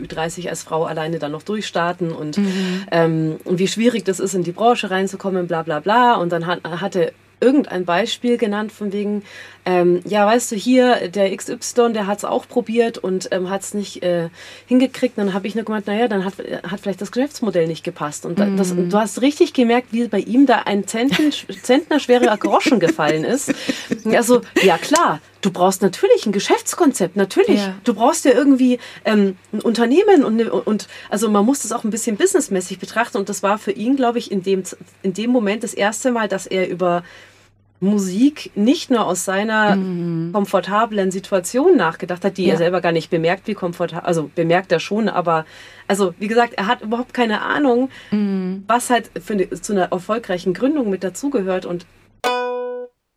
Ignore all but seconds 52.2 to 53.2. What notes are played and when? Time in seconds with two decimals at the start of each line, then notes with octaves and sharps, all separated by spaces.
52.24 B3 B4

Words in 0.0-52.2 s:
Ü30 als Frau alleine dann noch durchstarten und mhm. ähm, wie schwierig das ist, in die Branche reinzukommen, bla bla bla. Und dann hat, hatte irgendein Beispiel genannt von wegen, ähm, ja, weißt du, hier, der XY, der hat es auch probiert und ähm, hat es nicht äh, hingekriegt. Und dann habe ich nur gemeint, naja, dann hat, hat vielleicht das Geschäftsmodell nicht gepasst. Und mhm. das, du hast richtig gemerkt, wie bei ihm da ein Zentner, Zentner schwerer Groschen gefallen ist. Also, ja klar, du brauchst natürlich ein Geschäftskonzept, natürlich. Ja. Du brauchst ja irgendwie ähm, ein Unternehmen und, und also man muss das auch ein bisschen businessmäßig betrachten. Und das war für ihn, glaube ich, in dem, in dem Moment das erste Mal, dass er über Musik nicht nur aus seiner mhm. komfortablen Situation nachgedacht hat, die ja. er selber gar nicht bemerkt, wie komfortabel, also bemerkt er schon, aber also wie gesagt, er hat überhaupt keine Ahnung, mhm. was halt für eine, zu einer erfolgreichen Gründung mit dazugehört und